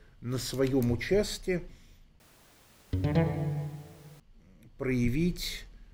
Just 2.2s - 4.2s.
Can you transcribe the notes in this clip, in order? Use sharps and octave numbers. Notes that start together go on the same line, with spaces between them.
F#2
D3
E3
D3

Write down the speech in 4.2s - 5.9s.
проявить